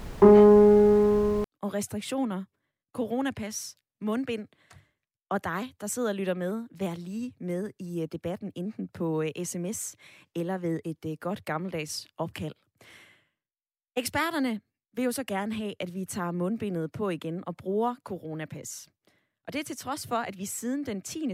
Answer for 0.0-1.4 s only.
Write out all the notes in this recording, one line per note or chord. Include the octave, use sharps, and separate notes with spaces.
G#3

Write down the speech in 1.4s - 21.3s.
og restriktioner, coronapas, mundbind, og dig, der sidder og lytter med, vær lige med i øh, debatten, enten på øh, sms eller ved et øh, godt gammeldags opkald. Eksperterne vil jo så gerne have, at vi tager mundbindet på igen og bruger coronapas. Og det er til trods for, at vi siden den 10.